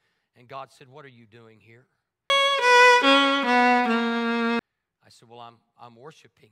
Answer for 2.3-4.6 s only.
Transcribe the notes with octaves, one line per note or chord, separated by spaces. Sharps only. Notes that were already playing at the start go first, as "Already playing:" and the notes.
Already playing: C#5
B4
C#4
B3
A#3